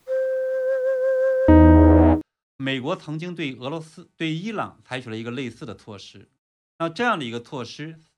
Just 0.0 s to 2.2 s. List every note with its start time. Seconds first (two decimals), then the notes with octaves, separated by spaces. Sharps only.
0.08 C5
1.48 E2 D#4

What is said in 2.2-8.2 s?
美国曾经对俄罗斯、对伊朗采取了一个类似的措施。那这样的一个措施。